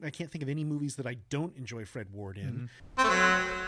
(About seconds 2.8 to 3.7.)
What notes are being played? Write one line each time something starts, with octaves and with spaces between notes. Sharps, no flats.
C4
A3
F#3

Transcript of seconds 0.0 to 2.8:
I can't think of any movies that I don't enjoy Fred Ward in. Mm-hmm.